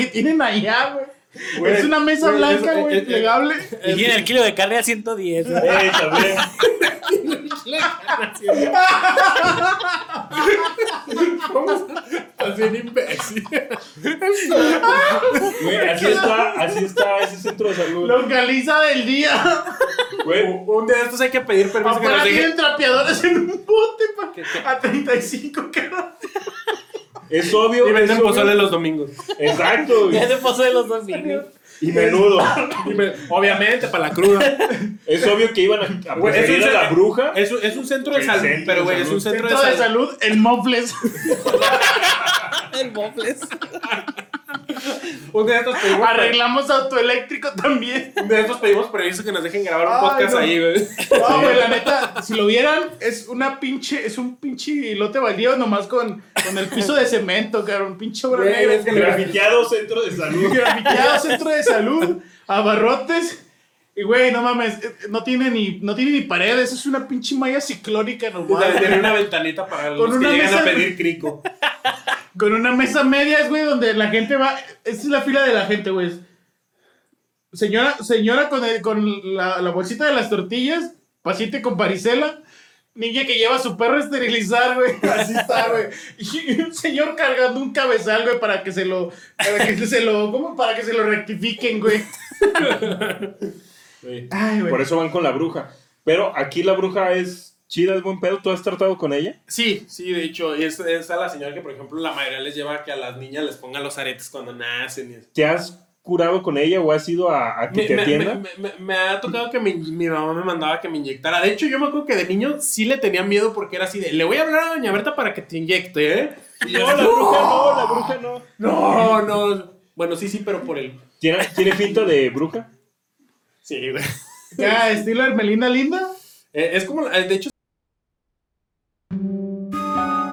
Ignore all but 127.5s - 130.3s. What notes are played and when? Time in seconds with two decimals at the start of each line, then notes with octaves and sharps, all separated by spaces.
129.11 F#3 G3
129.73 D4 D#6
129.95 C#4 F#5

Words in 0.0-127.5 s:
que tienen allá, güey. Güey, Es una mesa güey, blanca, es- güey, es- plegable. Y tiene el kilo de carne a 110. güey. Eh, también. Estás bien imbécil. Güey, así está, así está ese centro de salud. Localiza del día. Güey, Un día de estos hay que pedir permiso que dejen. tienen trapeadores en un bote pa- a 35 cada. Es obvio. Y venden pozole los domingos. Exacto. pasó de los domingos. Y menudo. Obviamente, para la cruda. Es obvio que iban a, a Güey, preferir a la centro- bruja. Es, un- es un centro de El salud. centro Pero, güey, es un centro, Centro de de salud. salud en Mofles. El Mofles. Un día de estos pedimos, Arreglamos autoeléctrico también. un día de estos pedimos permiso que nos dejen grabar un Ay, podcast no. ahí, güey. No, güey, la neta, si lo vieran, es una pinche, es un pinche lote baldío nomás con, con el piso de cemento, cabrón. Pinche obra negra. es que Grafiteado centro de salud. Grafiteado, centro de salud, abarrotes. Y güey, no mames, eh, no tiene ni, no tiene ni paredes, es una pinche malla ciclónica nomás. Tiene una ventanita para Con los que una llegan mesa- a pedir crico. Con una mesa media, güey, donde la gente va. Esta es la fila de la gente, güey. Señora, señora con, el- con la, la bolsita de las tortillas, paciente con varicela, niña que lleva a su perro a esterilizar, güey. Así está, güey. Y un señor cargando un cabezal, güey, para que se lo. Para que se lo. ¿Cómo? Para que se lo rectifiquen. Güey. Ay, güey. Por eso van con la bruja. Pero aquí la bruja es chida, es buen pedo. ¿Tú has tratado con ella? Sí, sí, de hecho, es, es a la señora que, por ejemplo, la mayoría les lleva a que a las niñas les pongan los aretes cuando nacen. y eso. ¿Te has curado con ella o has ido a, a que Me, te atienda? me- me- me ha tocado que mi, mi mamá me mandaba que me inyectara. De hecho, yo me acuerdo que de niño sí le tenía miedo porque era así de, le voy a hablar a Doña Berta para que te inyecte, ¿eh? Y yo, no, la bruja no, la bruja no. no, no. Bueno, sí, sí, pero por él. ¿Tiene, ¿Tiene finta de bruja? Sí, güey. Ya, estilo Hermelina Linda. Eh, es como, eh, de hecho,